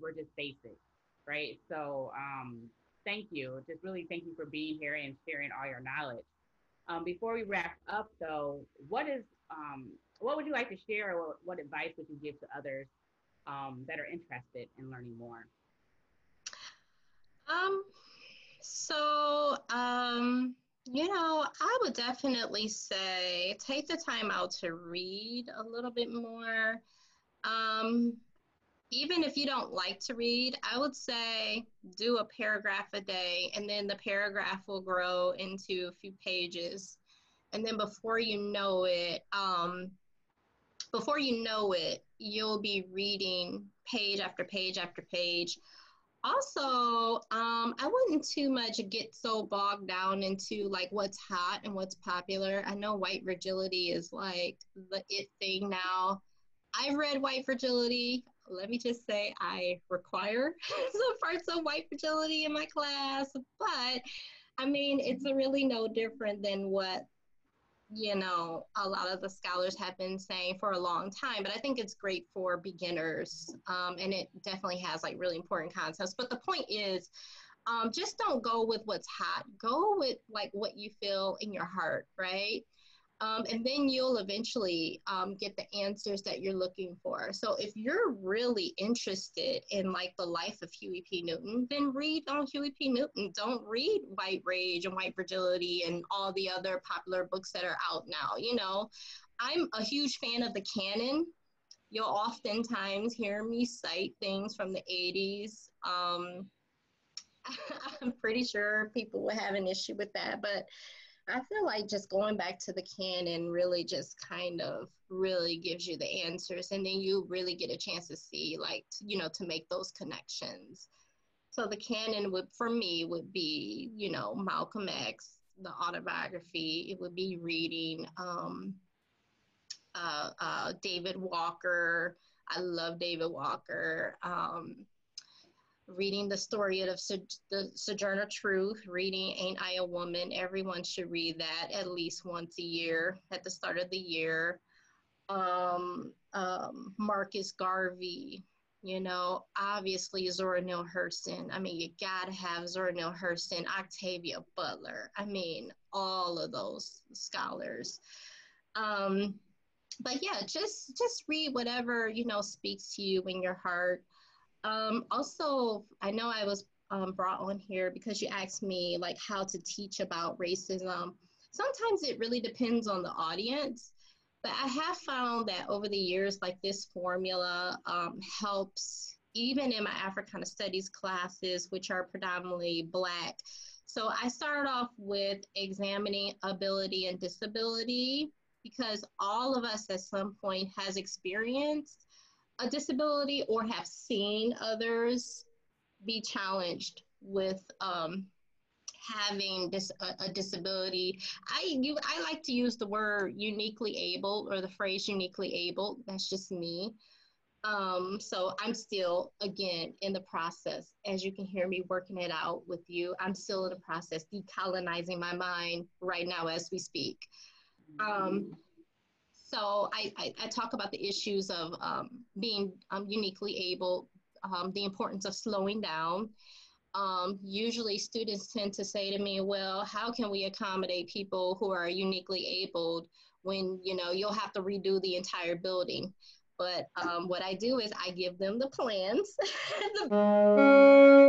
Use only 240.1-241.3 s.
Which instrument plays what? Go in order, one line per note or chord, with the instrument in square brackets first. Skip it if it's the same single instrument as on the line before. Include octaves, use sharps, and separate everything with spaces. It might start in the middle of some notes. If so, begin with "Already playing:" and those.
[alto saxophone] G#3
C#4